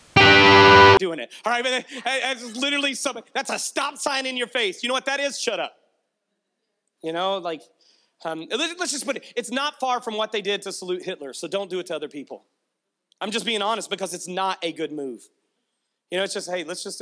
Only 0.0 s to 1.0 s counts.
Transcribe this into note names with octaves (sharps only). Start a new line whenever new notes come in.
G4 B4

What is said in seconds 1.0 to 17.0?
doing it. All right, but it's literally somebody. That's a stop sign in your face. You know what that is? Shut up. You know, like, um, let's just put it, it's not far from what they did to salute Hitler, so don't do it to other people. I'm just being honest because it's not a good move. You know, it's just, hey, let's just